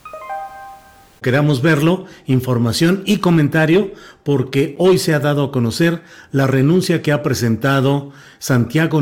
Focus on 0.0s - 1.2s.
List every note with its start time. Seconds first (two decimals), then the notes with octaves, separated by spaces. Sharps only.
0.05 D#6
0.13 D#5
0.21 C6
0.30 G5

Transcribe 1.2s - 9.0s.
queramos verlo, información y comentario, porque hoy se ha dado a conocer la renuncia que ha presentado Santiago